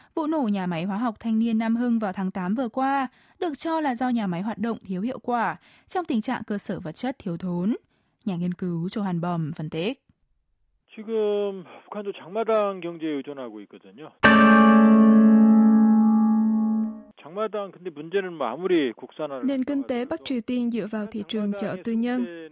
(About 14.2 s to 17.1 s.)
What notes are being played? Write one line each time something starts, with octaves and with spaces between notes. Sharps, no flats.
G#3 A3 C#4 D5 G6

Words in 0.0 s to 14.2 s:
vụ nổ nhà máy hóa học thanh niên Nam Hưng vào tháng 8 vừa qua được cho là do nhà máy hoạt động thiếu hiệu quả trong tình trạng cơ sở vật chất thiếu thốn. Nhà nghiên cứu Cho Hàn phân tích. 지금 북한도 장마당 경제에 의존하고 있거든요.